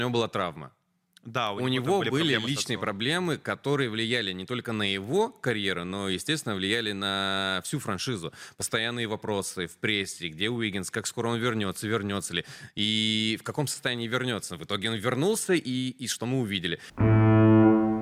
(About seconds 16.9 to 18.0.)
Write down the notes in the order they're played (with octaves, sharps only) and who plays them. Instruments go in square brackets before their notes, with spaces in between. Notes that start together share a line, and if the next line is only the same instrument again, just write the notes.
[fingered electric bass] A2